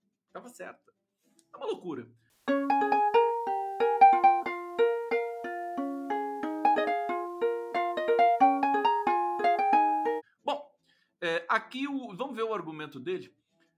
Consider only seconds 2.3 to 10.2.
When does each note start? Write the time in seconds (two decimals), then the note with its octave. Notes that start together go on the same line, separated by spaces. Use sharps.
2.48 C#4 C#5
2.70 G#5
2.81 G#4
2.92 G#5
3.14 A#4 A#5
3.47 G4
3.80 A#4 G#5
4.01 G5
4.13 F4
4.24 G5
4.46 F4 F5
4.79 A#4
5.11 A#4 F5
5.44 F4
5.77 C#4
6.10 G#4
6.43 D#4
6.65 G#5
6.76 G#4 D#5
6.87 F5
7.09 F4
7.41 A#4
7.74 F4 F5
7.97 D#5
8.08 A#4
8.19 F5
8.40 C#4 G5
8.63 G#5
8.74 G#4
8.85 A#5
9.07 F4 G#5
9.39 G#4 F5
9.59 G5
9.73 D#4 G#5
10.05 A#4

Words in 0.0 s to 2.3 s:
Estava certa. É uma loucura.